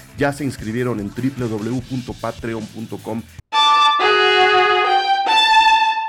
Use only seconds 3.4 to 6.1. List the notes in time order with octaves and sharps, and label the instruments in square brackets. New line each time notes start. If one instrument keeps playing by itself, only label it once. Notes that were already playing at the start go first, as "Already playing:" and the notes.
[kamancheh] A5 D6
F#4 G#4
G5
A5